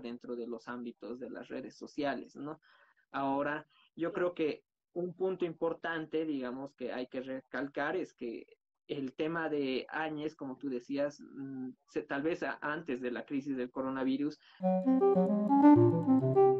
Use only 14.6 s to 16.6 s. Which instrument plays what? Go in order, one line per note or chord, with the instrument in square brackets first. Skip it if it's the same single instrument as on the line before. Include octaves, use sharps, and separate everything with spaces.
[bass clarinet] F#3
C4
G4
F#3
G#3
C#4
D4
A#2
E3
C4
C3
G4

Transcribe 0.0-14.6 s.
dentro de los ámbitos de las redes sociales, ¿no? Ahora, yo creo que un punto importante, digamos, que hay que recalcar es que el tema de Áñez, como tú decías, mm, tal vez antes de la crisis del coronavirus,